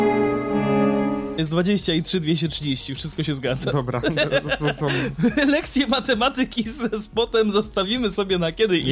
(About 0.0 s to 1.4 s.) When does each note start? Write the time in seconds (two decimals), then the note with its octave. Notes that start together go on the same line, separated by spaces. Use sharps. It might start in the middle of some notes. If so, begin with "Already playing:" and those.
Already playing: B2 A3 D4 G#4
0.49 C#3 G#3 D4 G#4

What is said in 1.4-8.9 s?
jest 20 i 3 230. Wszystko się zgadza. Dobra, to, są... Lekcje matematyki z spotem zostawimy sobie na kiedy indziej.